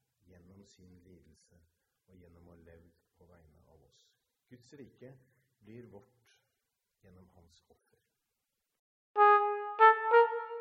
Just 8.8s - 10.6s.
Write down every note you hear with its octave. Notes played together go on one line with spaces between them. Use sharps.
G#4
A4
A#4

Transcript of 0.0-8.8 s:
gjennom sin lidelse og gjennom å ha levd på vegne av oss. Guds rike blir vårt gjennom hans offer.